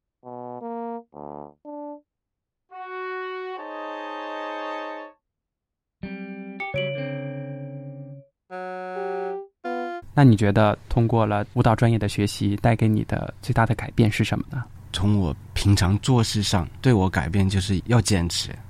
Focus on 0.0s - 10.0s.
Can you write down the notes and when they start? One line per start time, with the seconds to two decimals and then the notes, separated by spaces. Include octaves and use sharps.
0.25 B2
0.61 A#3
1.14 D2
1.65 D4
2.72 F#4
3.56 D#4 G#4 C5 C#5 D#5 A5
6.03 F#3 G3 C4
6.60 G4 C#7
6.74 C#3 F#3 G3 C#5 D7 F#7
6.95 D3 C4
8.51 F#3
8.96 G4
9.65 B3 F4